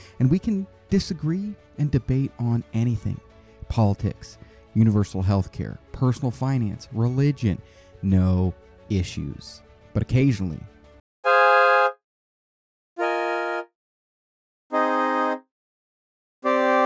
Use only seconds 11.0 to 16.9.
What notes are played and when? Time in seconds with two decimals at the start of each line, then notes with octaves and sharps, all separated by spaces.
11.25 G#4 C5 F5 G#5
12.98 F4 A#4 D#5 G#5
14.72 C4 D#4 G#4 D#5
16.45 C4 G4 D5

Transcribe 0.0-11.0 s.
And we can disagree and debate on anything politics, universal health care, personal finance, religion, no issues. But occasionally,